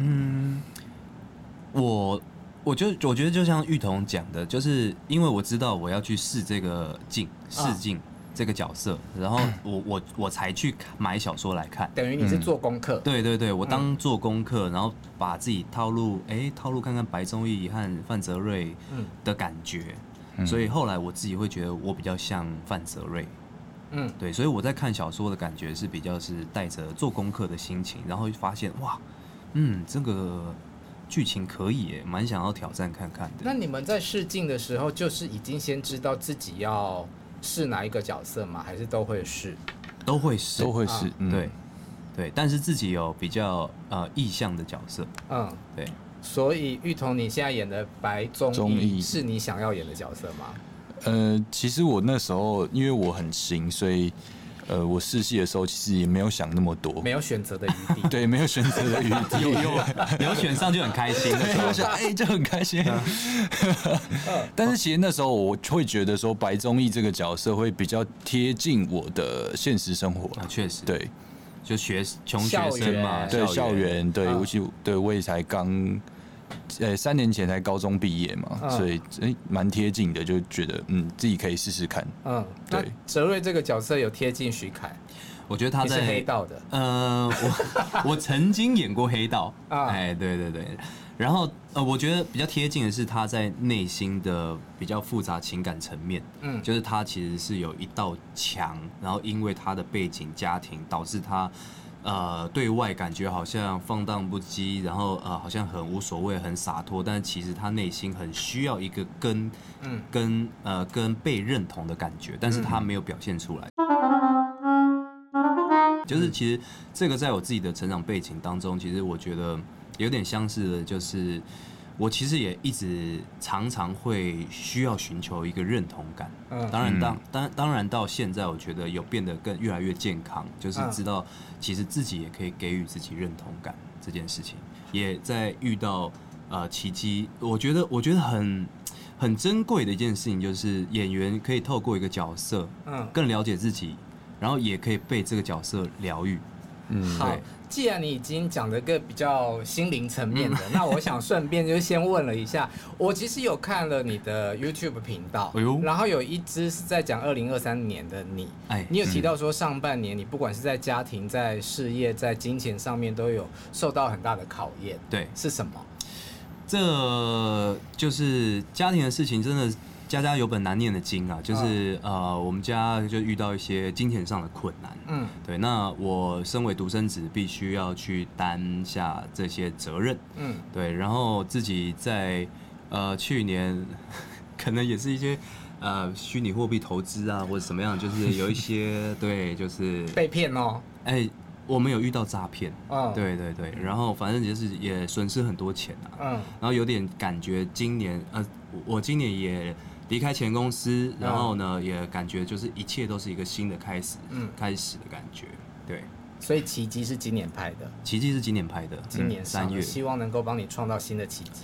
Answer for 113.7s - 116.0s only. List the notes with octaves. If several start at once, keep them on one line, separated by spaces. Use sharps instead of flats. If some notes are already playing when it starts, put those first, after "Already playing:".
E4
D4
C4
C#4
C4
C#4
C#4
D4
F4
D#4